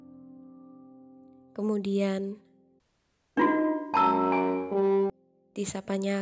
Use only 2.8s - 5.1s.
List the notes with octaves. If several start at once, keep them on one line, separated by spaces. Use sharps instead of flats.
D4 D#4 F4 F#4
F#2 A5 A#5 E6
G#5
G3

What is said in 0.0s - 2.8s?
Kemudian,